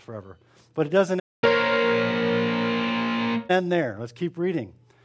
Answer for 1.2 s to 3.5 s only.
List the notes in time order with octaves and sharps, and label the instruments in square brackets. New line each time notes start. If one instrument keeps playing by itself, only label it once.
[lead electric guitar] A#3 C5 [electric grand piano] A#4 C#5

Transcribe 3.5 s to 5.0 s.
end there. Let's keep reading.